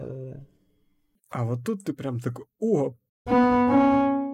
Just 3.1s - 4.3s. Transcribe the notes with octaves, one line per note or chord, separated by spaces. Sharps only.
B3
C#4